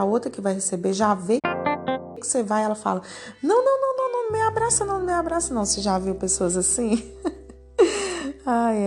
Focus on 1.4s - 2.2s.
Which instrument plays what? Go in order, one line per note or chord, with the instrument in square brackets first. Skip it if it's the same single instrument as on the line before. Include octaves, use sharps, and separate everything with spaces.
[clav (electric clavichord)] F2 D3 A#3 G4 C5 [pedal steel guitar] F4
[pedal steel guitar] D4
C4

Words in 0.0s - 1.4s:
outra que vai receber já vê